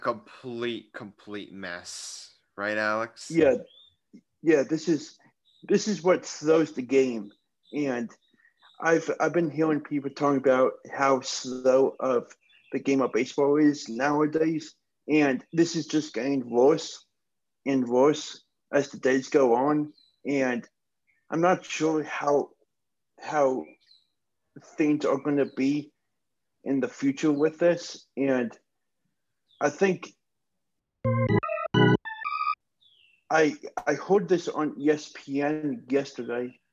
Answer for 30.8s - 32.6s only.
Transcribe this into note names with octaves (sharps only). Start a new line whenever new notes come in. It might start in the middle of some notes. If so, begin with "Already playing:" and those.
A#2 C5
A2 E3 G3 G#4 B5
D#5 E5
B2 D#3 F#3 G#4 B5 F#6
A5
D6 D#6